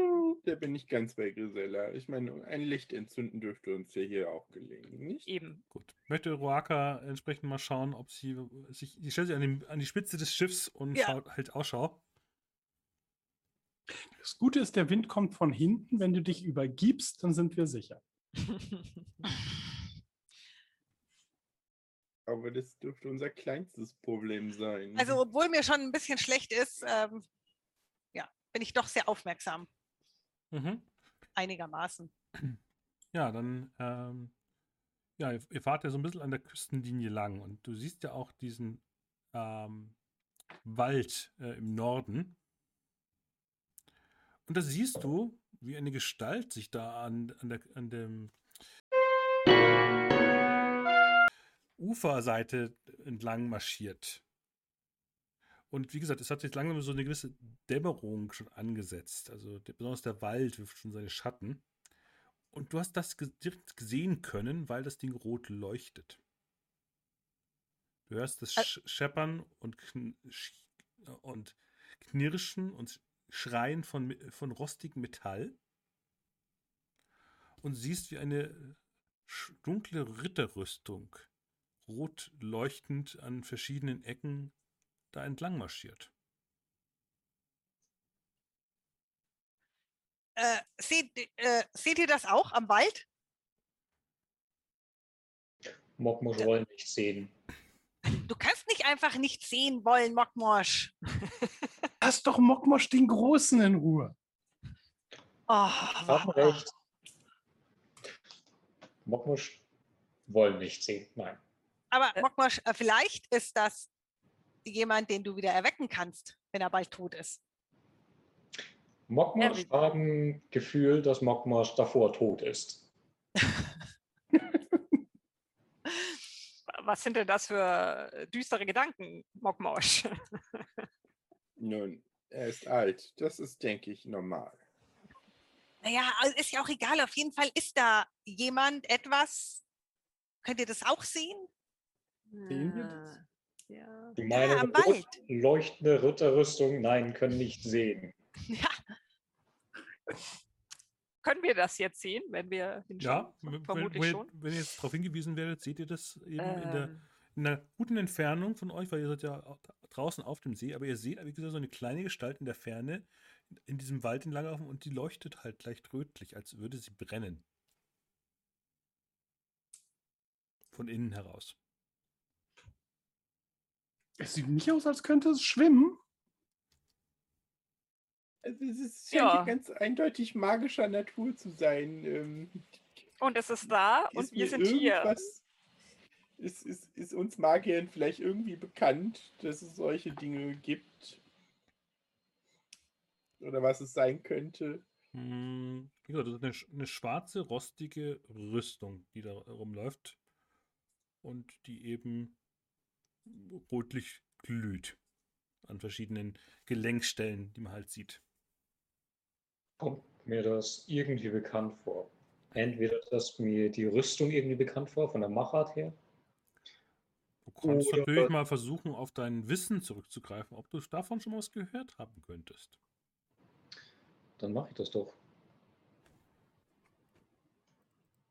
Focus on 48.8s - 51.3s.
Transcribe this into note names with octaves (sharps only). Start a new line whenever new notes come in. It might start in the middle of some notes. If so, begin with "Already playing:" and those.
C5
A#2 A#3 F#4 B5 C#6
B3 C#5
F5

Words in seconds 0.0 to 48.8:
Da bin ich ganz bei Grisella. Ich meine, ein Licht entzünden dürfte uns ja hier auch gelingen, nicht? Eben. Gut. Möchte Roaka entsprechend mal schauen, ob sie sich. Sie stellt sich an, den, an die Spitze des Schiffs und Ja. schaut, hält Ausschau. Das Gute ist, der Wind kommt von hinten. Wenn du dich übergibst, dann sind wir sicher. Aber das dürfte unser kleinstes Problem sein. Also, obwohl mir schon ein bisschen schlecht ist, ähm, ja, bin ich doch sehr aufmerksam. Mhm. Einigermaßen. Ja, dann, ähm, ja, ihr, ihr fahrt ja so ein bisschen an der Küstenlinie lang und du siehst ja auch diesen ähm, Wald äh, im Norden. Und da siehst du, wie eine Gestalt sich da an, an, der, an dem